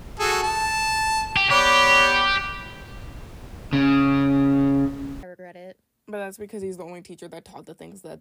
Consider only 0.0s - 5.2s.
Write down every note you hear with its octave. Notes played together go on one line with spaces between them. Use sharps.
F#4 G#4 A4
A5
G4
B3 G4 C#5 D5
C#3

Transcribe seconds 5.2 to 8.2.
regret it. but that's because he's the only teacher that taught the things that